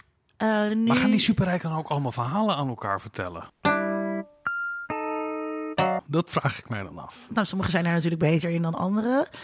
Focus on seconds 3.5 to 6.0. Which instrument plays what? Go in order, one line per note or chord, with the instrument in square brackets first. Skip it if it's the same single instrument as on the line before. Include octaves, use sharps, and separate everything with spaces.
[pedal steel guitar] G3 E4 [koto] D4
[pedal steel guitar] F6
D#4 A4 A5
[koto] F#3 [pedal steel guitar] D5 D#5 F5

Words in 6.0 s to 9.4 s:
Dat vraag ik mij dan af. Nou, sommigen zijn daar natuurlijk beter in dan anderen.